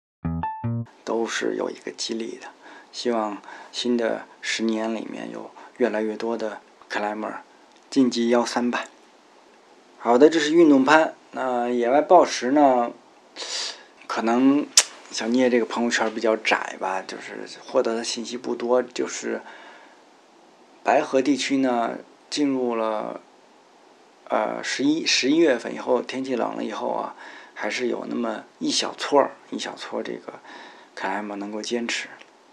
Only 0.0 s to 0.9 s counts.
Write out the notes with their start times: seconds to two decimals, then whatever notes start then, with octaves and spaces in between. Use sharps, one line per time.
0.25 E2
0.43 A5
0.64 A#2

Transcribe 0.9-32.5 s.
都是有一个激励的。希望 新的十年里面有越来越多的 climber 晋级幺三吧。好的，这是运动攀。那野外暴食呢，可能小聂这个朋友圈比较窄吧，就是获得的信息不多。就是白河地区呢，进入了呃十一十一月份以后，天气冷了以后啊，还是有那么一小撮儿一小撮这个克莱姆能够坚持。